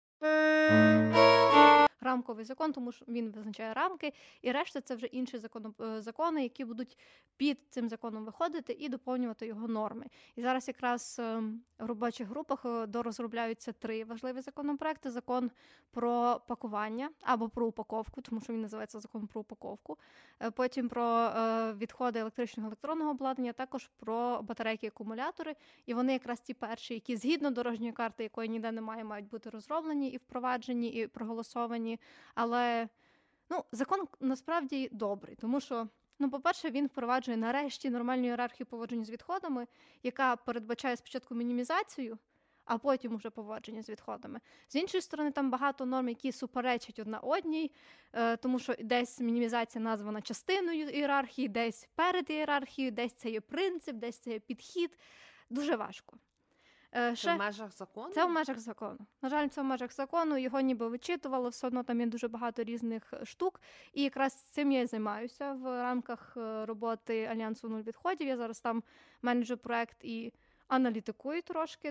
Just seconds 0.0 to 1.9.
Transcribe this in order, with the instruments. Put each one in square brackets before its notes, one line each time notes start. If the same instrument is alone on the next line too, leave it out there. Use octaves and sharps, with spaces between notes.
[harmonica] D#4
[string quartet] A2
E4 A#4 C#5
[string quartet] D4 A#4 [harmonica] A4 C#6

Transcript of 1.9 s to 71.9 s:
Рамковий закон, тому що він визначає рамки, і решта це вже інші закони, е, закони, які будуть під цим законом виходити і доповнювати його норми. І зараз якраз ем, в робочих групах е, дорозробляються три важливі законопроекти: закон про пакування або про упаковку, тому що він називається закон про упаковку. Е, потім про відходи електричного електронного обладнання, також про про батарейки акумулятори, і вони якраз ті перші, які згідно дорожньої карти, якої ніде немає, мають бути розроблені і впроваджені, і проголосовані. Але ну, закон насправді добрий, тому що. Ну, по-перше, він впроваджує нарешті нормальну ієрархію поводження з відходами, яка передбачає спочатку мінімізацію, а потім уже поводження з відходами. З іншої сторони, там багато норм, які суперечать одна одній, е, тому що десь мінімізація названа частиною ієрархії, десь перед ієрархією, десь це є принцип, десь це є підхід. Дуже важко. Е, це Ще... в межах закону? Це в межах закону. На жаль, це в межах закону. Його ніби вичитувало, все одно там є дуже багато різних штук. І якраз цим я і займаюся в рамках е, роботи Альянсу нуль відходів. Я зараз там менеджу проект і аналітикую трошки.